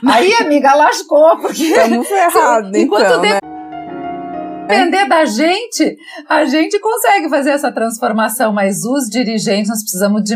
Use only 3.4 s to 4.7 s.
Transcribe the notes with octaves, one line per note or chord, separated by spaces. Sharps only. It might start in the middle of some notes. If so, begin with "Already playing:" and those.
D#3 F#5
F5
F#3 C#4 F4
F5
D#3 D#5